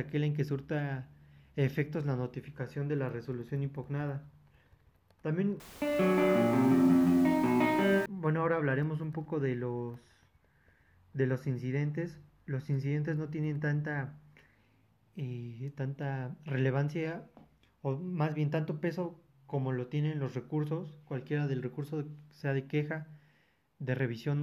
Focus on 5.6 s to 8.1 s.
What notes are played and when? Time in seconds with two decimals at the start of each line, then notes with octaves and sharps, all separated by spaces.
5.82 D4
5.99 F#3
6.18 D4
6.35 A#2
6.53 C3
6.71 F2
6.90 F2
7.07 F2
7.25 D#4
7.44 B2
7.60 D#4
7.78 G3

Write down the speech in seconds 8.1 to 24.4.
bueno, ahora hablaremos un poco de los de los incidentes. Los incidentes no tienen tanta eh, tanta relevancia o más bien tanto peso como lo tienen los recursos, cualquiera del recurso sea de queja, de revisión